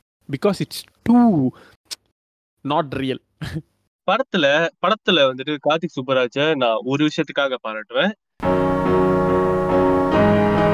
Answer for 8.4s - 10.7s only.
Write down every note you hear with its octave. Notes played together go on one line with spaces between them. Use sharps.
F#2 D#3 F#3 C#4
F#2 D#3 F#3 C#4
F#2 D#3 F#3 C#4
F#2 D#3 F#3 C#4
G#2 E3 G#3 D#4
E3 G#3 D#4